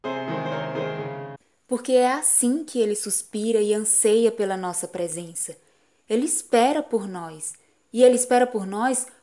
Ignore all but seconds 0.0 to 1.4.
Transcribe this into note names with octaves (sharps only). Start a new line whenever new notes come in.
C3 G#4 C5
D#3 G#3 C4
C5
C3 A#4 C#5
D#3 G#3 C4 G#4 C5
C#3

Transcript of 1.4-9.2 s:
Porque é assim que ele suspira e anseia pela nossa presença. Ele espera por nós, e ele espera por nós